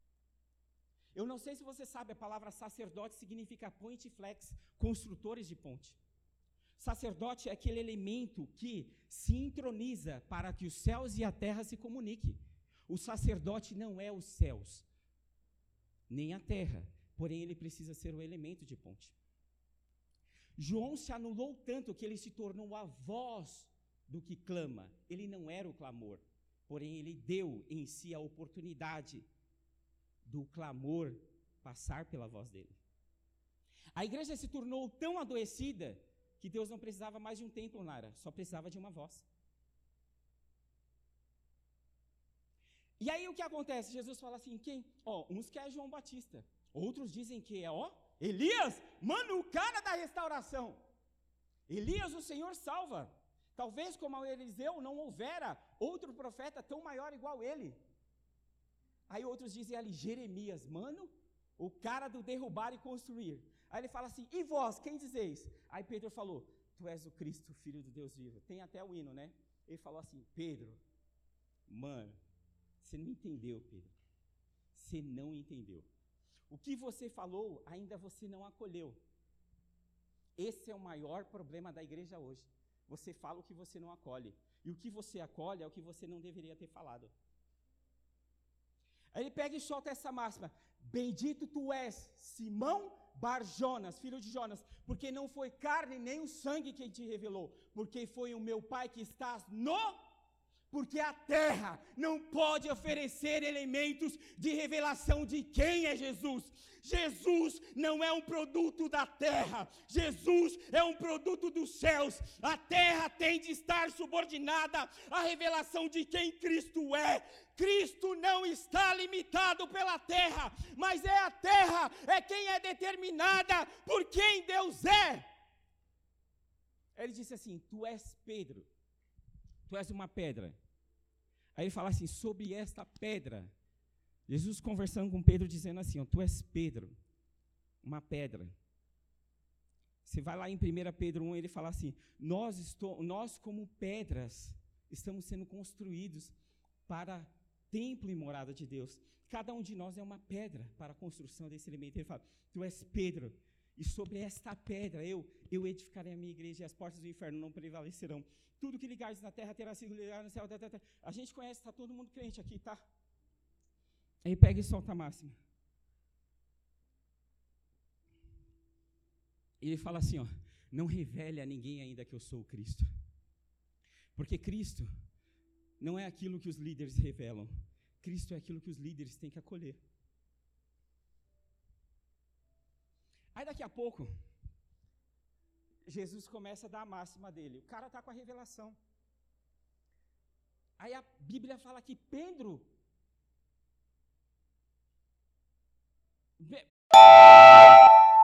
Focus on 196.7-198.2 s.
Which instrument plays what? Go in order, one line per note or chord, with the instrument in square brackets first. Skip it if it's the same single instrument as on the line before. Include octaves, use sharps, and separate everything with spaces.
[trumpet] E5 [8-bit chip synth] G5 [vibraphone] A5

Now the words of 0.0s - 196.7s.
Eu não sei se você sabe, a palavra sacerdote significa point flex, construtores de ponte. Sacerdote é aquele elemento que se introniza para que os céus e a terra se comuniquem. O sacerdote não é os céus, nem a terra, porém ele precisa ser o elemento de ponte. João se anulou tanto que ele se tornou a voz do que clama. Ele não era o clamor, porém ele deu em si a oportunidade do clamor passar pela voz dele. A igreja se tornou tão adoecida que Deus não precisava mais de um templo, Nara, só precisava de uma voz. E aí o que acontece? Jesus fala assim: quem? Ó, uns que é João Batista, outros dizem que é, ó, Elias, mano, o cara da restauração. Elias, o Senhor salva. Talvez como Eliseu não houvera outro profeta tão maior igual ele. Aí outros dizem ali, Jeremias, mano, o cara do derrubar e construir. Aí ele fala assim: E vós, quem dizeis? Aí Pedro falou: Tu és o Cristo, filho do Deus vivo. Tem até o hino, né? Ele falou assim: Pedro, mano, você não entendeu, Pedro. Você não entendeu. O que você falou, ainda você não acolheu. Esse é o maior problema da igreja hoje. Você fala o que você não acolhe. E o que você acolhe é o que você não deveria ter falado. Aí ele pega e solta essa máxima: Bendito tu és, Simão Bar Jonas, filho de Jonas, porque não foi carne nem o sangue quem te revelou, porque foi o meu Pai que estás no. Porque a terra não pode oferecer elementos de revelação de quem é Jesus. Jesus não é um produto da terra, Jesus é um produto dos céus. A terra tem de estar subordinada à revelação de quem Cristo é. Cristo não está limitado pela terra, mas é a terra, é quem é determinada por quem Deus é. Ele disse assim: Tu és Pedro tu és uma pedra. Aí ele fala assim: sobre esta pedra. Jesus conversando com Pedro, dizendo assim: ó, Tu és Pedro, uma pedra. Você vai lá em 1 Pedro 1, ele fala assim: nós, estou, nós, como pedras, estamos sendo construídos para templo e morada de Deus. Cada um de nós é uma pedra para a construção desse elemento. Ele fala: Tu és Pedro, e sobre esta pedra eu, eu edificarei a minha igreja, e as portas do inferno não prevalecerão. Tudo que ligares na terra terá sido ligado no céu. Tá, tá, tá. A gente conhece, está todo mundo crente aqui, tá? Aí pega e solta a máxima. Ele fala assim, ó, não revele a ninguém ainda que eu sou o Cristo. Porque Cristo não é aquilo que os líderes revelam. Cristo é aquilo que os líderes têm que acolher. Aí daqui a pouco, Jesus começa a dar a máxima dele. O cara está com a revelação. Aí a Bíblia fala que Pedro.